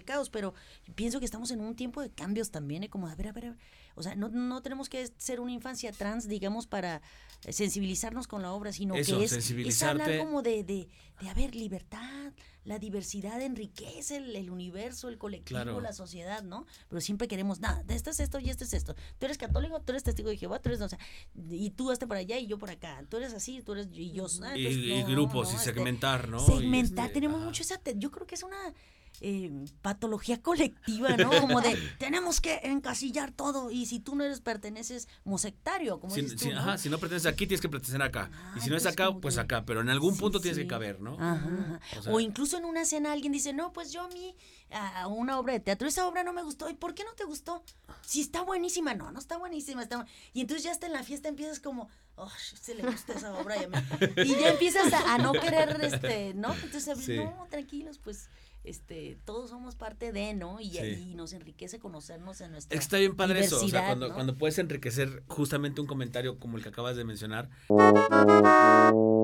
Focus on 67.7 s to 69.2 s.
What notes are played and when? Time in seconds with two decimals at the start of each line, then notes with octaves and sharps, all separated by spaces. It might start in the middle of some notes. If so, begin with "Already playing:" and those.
Already playing: G#2
67.78 F#4 A4
67.95 A4 C#5
68.11 G#2 C#4 E4
68.28 E4 G#4
68.43 D#4 F#4
68.61 A2